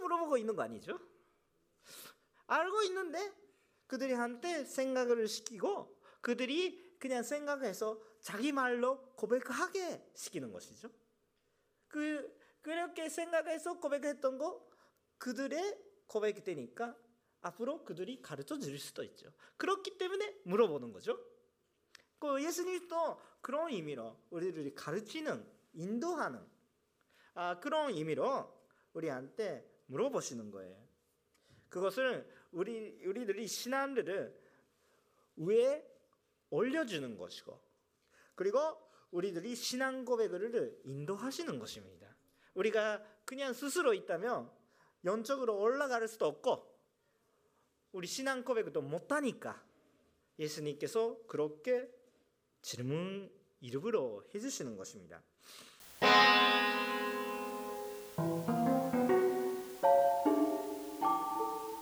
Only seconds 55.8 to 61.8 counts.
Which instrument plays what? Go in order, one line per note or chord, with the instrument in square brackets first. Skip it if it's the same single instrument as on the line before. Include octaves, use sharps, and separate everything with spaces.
[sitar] G#3 B3 C4
[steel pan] E3
A#3
C4
B3
F#4
[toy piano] F4 C#5 F5 A5
D4 D#4 G4 G#4 E5
E4 G5 A5 D6
E4 A4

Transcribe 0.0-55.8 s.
물어보고 있는 거 아니죠? 알고 있는데 그들이 한테 생각을 시키고 그들이 그냥 생각해서 자기 말로 고백하게 시키는 것이죠. 그 그렇게 생각해서 고백했던 거 그들의 고백이 되니까 앞으로 그들이 가르쳐 줄 수도 있죠. 그렇기 때문에 물어보는 거죠. 그 예수님도 그런 의미로 우리를 가르치는 인도하는 아, 그런 의미로 우리한테 물어보시는 거예요. 그것을 우리 우리들이 신앙들을 위에 올려주는 것이고 그리고 우리들이 신앙 고백을 인도하시는 것입니다. 우리가 그냥 스스로 있다면 영적으로 올라갈 수도 없고 우리 신앙 고백도 못하니까 예수님께서 그렇게 질문 일부러 해주시는 것입니다.